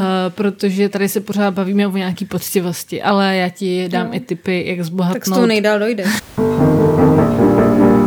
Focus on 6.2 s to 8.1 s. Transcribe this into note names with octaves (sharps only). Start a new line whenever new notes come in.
G1
F2 D#3
G1
F2 D#3
A#1
A#2 G3 D4
A#1
A#2 G3 D4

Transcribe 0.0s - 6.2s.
Uh, protože tady se pořád bavíme o nějaký poctivosti, ale já ti dám No. i typy, jak Tak s tou zbohatnout, nejdál dojdeš.